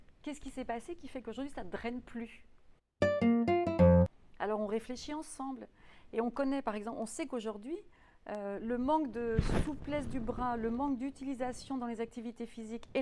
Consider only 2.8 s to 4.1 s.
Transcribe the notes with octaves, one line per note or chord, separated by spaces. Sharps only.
D5
A#3
F4
E4
F2